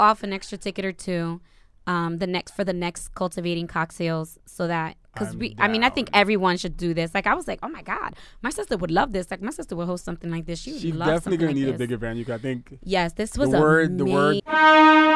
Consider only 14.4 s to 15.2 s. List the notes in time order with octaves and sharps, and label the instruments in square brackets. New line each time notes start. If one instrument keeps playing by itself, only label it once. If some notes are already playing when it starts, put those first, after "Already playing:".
[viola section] D#4